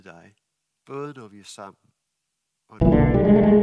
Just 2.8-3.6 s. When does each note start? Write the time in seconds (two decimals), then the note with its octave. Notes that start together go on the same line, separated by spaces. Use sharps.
2.81 B1 A#2 E3
2.92 D3
3.14 G3
3.25 G#3
3.36 A3
3.43 G#3